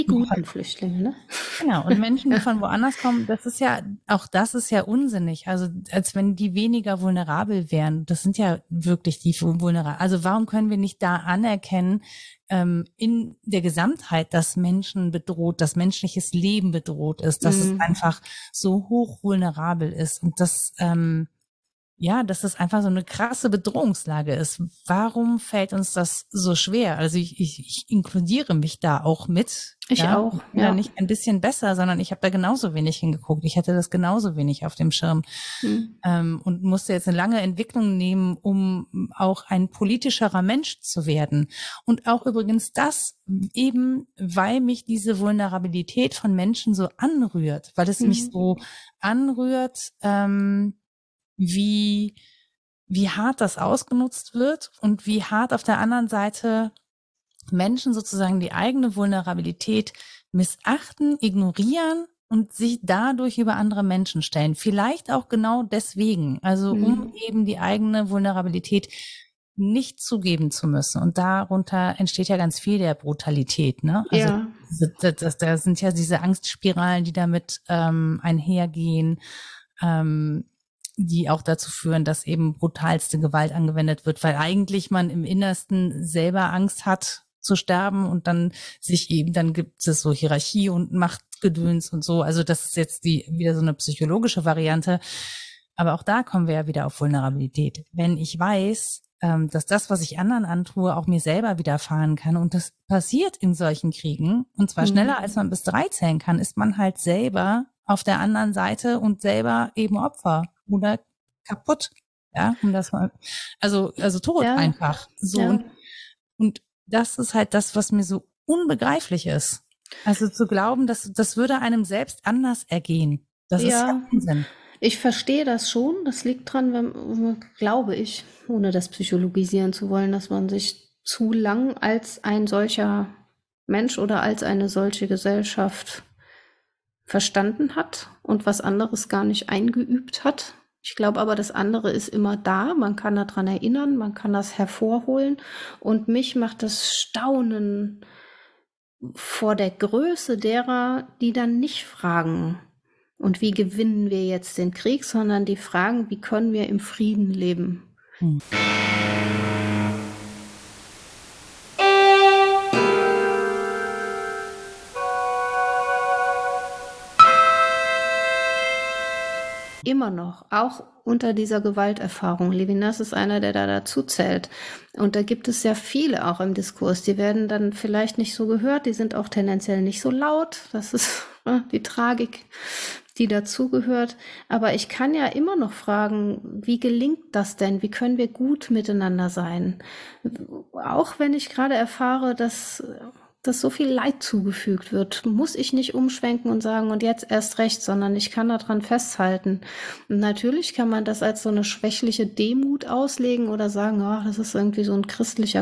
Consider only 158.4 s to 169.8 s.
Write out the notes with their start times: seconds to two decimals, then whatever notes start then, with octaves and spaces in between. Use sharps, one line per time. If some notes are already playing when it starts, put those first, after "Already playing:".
158.53 G#2 A4
161.79 G4
162.73 G#3 A#3 B3 G4 A4 F5 G5
164.96 B4 C#5 F#5
167.19 C5 E5 E6